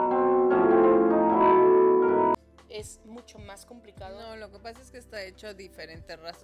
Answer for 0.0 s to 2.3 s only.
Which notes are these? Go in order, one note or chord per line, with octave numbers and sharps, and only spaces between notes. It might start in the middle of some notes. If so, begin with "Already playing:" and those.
Already playing: B2 F#3
C4
A2 F3 C#4
C4
C4
C#4
D#4
B2 F#3 E4
A4
A#4
G#2 E3 B4